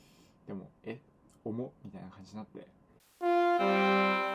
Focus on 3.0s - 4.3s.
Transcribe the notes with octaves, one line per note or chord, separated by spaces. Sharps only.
F4
G3 C4